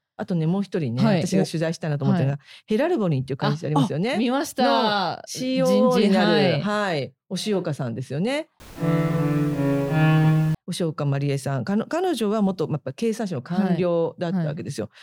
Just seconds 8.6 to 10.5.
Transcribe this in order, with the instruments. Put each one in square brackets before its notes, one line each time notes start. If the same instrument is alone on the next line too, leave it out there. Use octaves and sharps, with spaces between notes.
[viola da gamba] D3 E3
D3
C#3
D#3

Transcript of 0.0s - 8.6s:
あとねもう一人ね、はい私が取材したいなと思ったのが、ヘラルボニーっていう会社ありますよね。見ました。CEO になる、人事はい、押岡さんですよね。